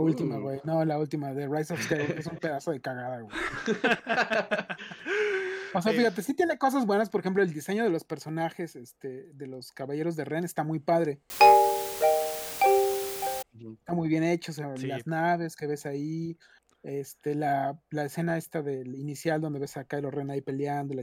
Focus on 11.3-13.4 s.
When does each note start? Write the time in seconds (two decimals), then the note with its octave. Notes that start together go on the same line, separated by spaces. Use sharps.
11.40 G4 A#4 D5 G#5
12.01 A#4 D#5 G5
12.61 G4 C5 G5
13.22 C5 G5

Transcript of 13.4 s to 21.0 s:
Está muy bien hecho, o sea, Sí. las naves que ves ahí, este, la, la escena esta del inicial donde ves a Kylo Ren ahí peleando, la